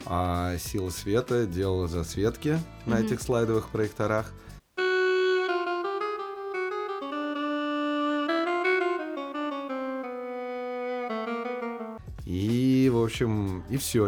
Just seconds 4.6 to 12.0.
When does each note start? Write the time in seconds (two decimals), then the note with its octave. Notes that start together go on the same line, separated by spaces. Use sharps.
4.78 F#4
5.48 F4
5.66 F4
5.84 G4
6.01 G#4
6.19 G4
6.36 G4
6.54 F#4
6.71 G#4
6.88 G4
7.01 C#4
7.12 D4
7.35 D4
8.28 E4
8.46 F4
8.64 F#4
8.81 F4
8.99 D#4
9.17 C#4
9.34 D4
9.51 C#4
9.69 C4
10.03 B3
11.09 A3
11.27 A#3
11.44 B3
11.62 A#3
11.79 A3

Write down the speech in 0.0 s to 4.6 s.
а Сила Света делала засветки на Мгм. этих слайдовых проекторах.